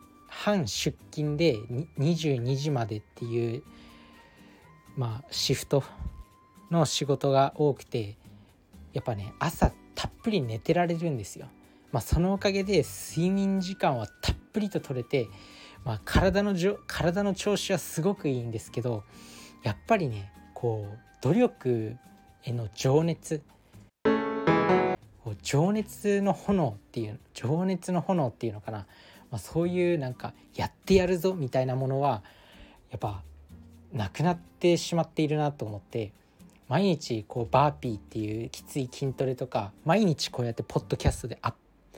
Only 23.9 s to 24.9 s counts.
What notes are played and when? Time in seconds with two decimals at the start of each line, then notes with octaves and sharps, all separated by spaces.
24.05 A3 C#4
24.47 E3 G#3
24.69 F#3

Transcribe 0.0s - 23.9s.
半出勤で 22時までっていう まあシフトの仕事が多くてやっぱね朝たっぷり寝てられるんですよ。まあ、そのおかげで睡眠時間はたっぷりと取れて、まあ、体のじょ体の調子はすごくいいんですけどやっぱりねこう努力への情熱